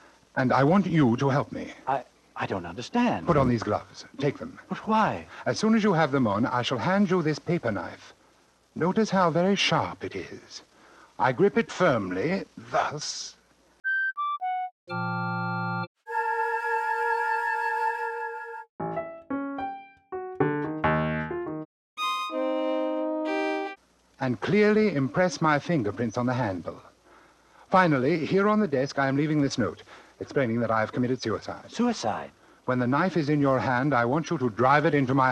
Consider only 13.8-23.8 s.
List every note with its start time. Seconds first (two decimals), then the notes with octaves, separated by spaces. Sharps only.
13.85 G6
14.17 D6
14.41 F#5
14.90 A#2 F3 G5 A5 D6 F6
16.07 A#4 A5 G#6
18.80 A1
18.96 E5
19.30 C#4
19.58 G5
20.12 F#4
20.40 D3
20.64 D#3
20.84 D#2
21.30 F4
21.46 D#3
21.98 C6 D#6
22.32 C4 D#4
23.25 G4